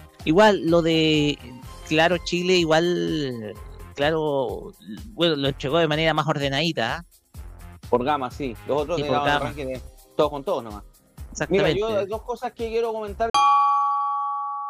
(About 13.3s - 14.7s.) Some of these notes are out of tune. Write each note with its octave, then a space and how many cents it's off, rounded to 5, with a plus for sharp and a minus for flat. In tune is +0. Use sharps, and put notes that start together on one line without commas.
G#5 +0 C#6 +40 E6 +10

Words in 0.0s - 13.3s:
igual lo de Claro Chile, igual, claro, bueno, lo entregó de manera más ordenadita. ¿ah? Por gama, sí. Los otros Sí, de por gama. de todos con todos nomás. Mira, yo dos cosas que quiero comentar.